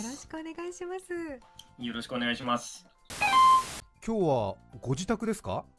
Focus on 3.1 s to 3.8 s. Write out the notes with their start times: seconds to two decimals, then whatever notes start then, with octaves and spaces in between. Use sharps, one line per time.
3.22 G#5
3.27 G5
3.33 C6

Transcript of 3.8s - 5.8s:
今日はご自宅ですか？